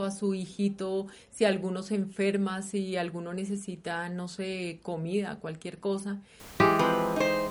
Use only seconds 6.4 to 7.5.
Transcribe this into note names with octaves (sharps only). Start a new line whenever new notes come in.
E3 G#3 G4
F3 C4 B4
D#4 C5